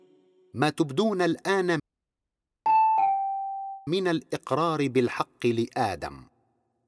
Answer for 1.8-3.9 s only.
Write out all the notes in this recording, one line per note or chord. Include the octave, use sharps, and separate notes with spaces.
A5
G5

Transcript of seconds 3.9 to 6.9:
من الإقرار بالحق لآدم.